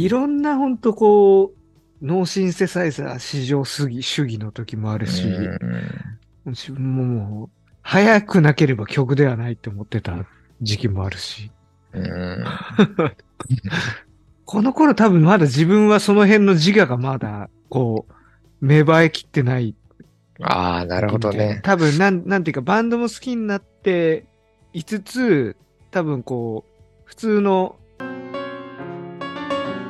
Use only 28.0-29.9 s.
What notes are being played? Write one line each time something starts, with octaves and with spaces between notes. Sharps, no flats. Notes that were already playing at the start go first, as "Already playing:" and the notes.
Already playing: B2 F#3 C4 C5
C#4 C#5
C#3 F3
C#4 C#5
D4 D5
C#4 C#5
B2 G3 C#4 C#5